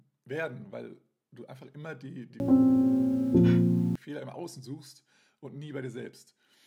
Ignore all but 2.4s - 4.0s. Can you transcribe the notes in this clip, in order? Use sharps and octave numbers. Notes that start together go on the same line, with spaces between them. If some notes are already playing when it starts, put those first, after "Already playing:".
Already playing: A#2 F3 C#4
C4
A#2 F3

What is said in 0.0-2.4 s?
werden, weil du einfach immer die, die